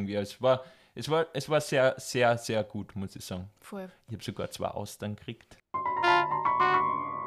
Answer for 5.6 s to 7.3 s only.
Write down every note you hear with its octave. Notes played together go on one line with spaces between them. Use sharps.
C6
B5
A#5
F4 A5 B5
A#5 C6
B5 C#6
F#4 C6 D6
B5 C#6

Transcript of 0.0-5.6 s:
irgendwie. Es war, Es war, es war sehr, sehr, sehr gut, muss ich sagen. Voll. Ich habe sogar zwei Austern gekriegt.